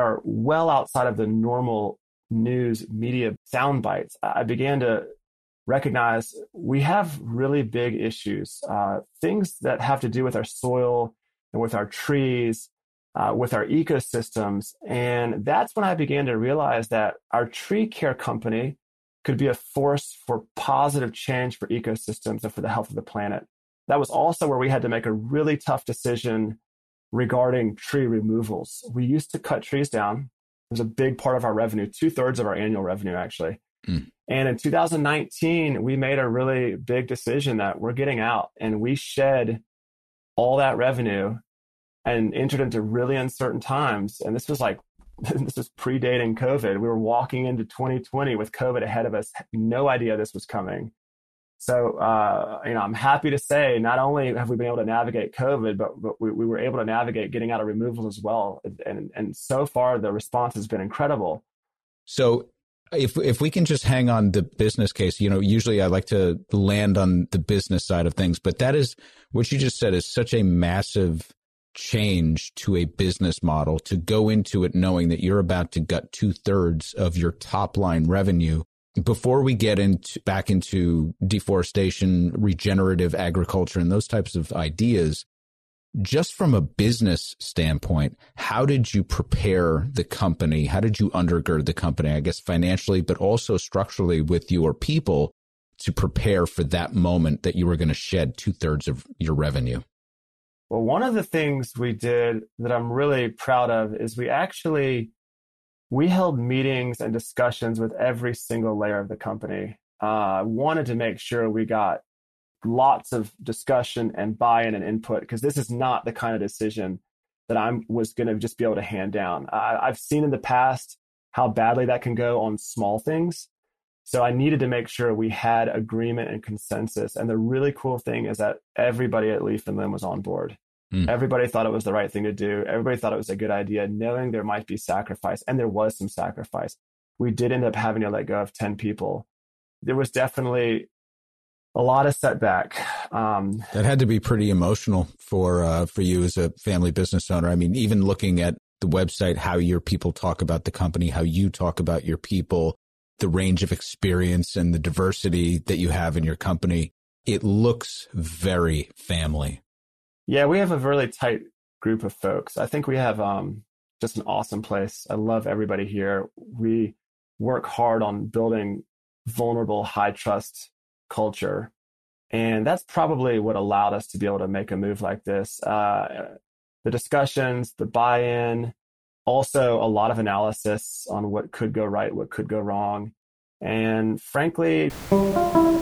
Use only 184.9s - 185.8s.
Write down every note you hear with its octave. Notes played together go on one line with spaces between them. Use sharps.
G3
F4
E4